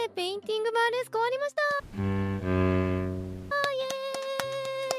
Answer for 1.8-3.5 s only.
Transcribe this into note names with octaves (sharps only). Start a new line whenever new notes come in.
G2
F#2